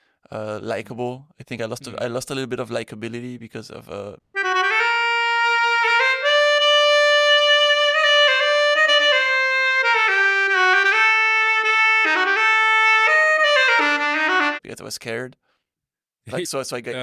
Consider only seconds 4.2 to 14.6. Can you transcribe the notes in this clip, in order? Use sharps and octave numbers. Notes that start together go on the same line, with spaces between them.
G4
F#4
F#4
G4
A4
A#4
A4
A#4
C5
D5
D5
D#5
D5
C5
D5
D#5
D5
D5
C5
A#4
A4
G4
G4
F#4
G4
G4
A4
A4
D#4
F#4
G4
A4
D#5
D#5
D5
C5
A#4
D4
D4
D#4
F#4
D4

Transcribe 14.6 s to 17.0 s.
because I was scared. Like so, so I get, Yeah.